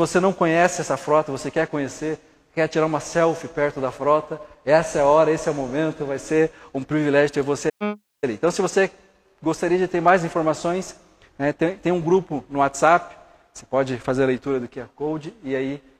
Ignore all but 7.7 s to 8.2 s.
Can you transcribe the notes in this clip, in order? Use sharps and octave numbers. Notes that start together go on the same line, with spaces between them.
G#3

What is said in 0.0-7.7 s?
você não conhece essa frota, você quer conhecer, quer tirar uma selfie perto da frota, essa é a hora, esse é o momento, vai ser um privilégio ter você